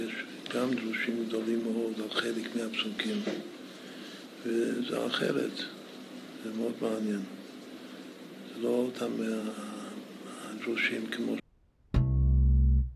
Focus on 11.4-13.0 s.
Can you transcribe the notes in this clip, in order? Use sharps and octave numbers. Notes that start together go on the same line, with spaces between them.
C2 A3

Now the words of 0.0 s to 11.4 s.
יש גם דרושים גדולים מאוד על חלק מהפסוקים. וזה אחרת, זה מאוד מעניין. זה לא אותם הדרושים כמו